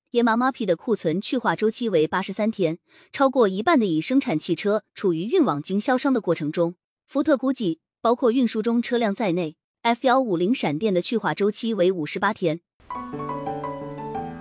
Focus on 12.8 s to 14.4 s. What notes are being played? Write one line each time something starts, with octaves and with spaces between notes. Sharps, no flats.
B5
B3 C#6
D3
C#6
C#4 B5
D3 G5
C#4 B5
D3
A3 A5
E2 G5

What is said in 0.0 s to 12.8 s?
野马 MAPI 的库存去化周期为八十三天，超过一半的已生产汽车处于运往经销商的过程中。福特估计，包括运输中车辆在内，F 幺五零闪电的去化周期为五十八天。